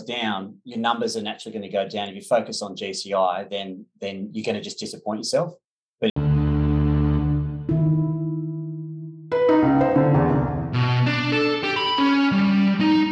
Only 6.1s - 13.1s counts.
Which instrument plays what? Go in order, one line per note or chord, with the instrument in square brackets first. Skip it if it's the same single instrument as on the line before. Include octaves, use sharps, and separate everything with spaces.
[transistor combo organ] D2
[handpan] D#3 E4
[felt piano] B4
D#4
C#2
C5
D3
E2
C2
[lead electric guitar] B2
D4
A4
G4
B5
C#4
G3
D#4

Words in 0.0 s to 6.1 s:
down, your numbers are naturally going to go down. If you focus on GCI, then then you're going to just disappoint yourself. But